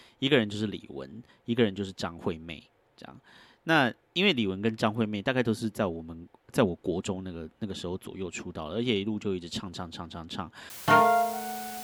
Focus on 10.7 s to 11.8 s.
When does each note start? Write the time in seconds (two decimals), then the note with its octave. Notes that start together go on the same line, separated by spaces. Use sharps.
10.88 A3 A#4 F5
11.33 F#5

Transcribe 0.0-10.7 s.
一个人就是李玟，一个人就是张惠妹。这样，那因为李玟跟张惠妹大概都是在我们在我国中那个那个时候左右出道，而且一路就一直唱唱唱唱唱，